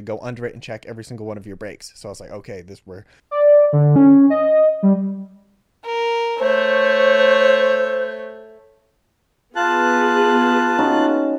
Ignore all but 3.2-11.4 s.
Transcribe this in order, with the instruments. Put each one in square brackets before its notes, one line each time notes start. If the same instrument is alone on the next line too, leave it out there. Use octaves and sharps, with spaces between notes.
[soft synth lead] D5
D3
C#4
D#5
G3
[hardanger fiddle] A#4
[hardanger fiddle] A3 C#5 [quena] C5
[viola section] B3 G#4 B4 [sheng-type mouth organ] F4 A5 F#6
[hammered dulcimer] C#4 D#4 F#4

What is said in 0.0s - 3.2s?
go under it and check every single one of your brakes. So I was like, okay, this we're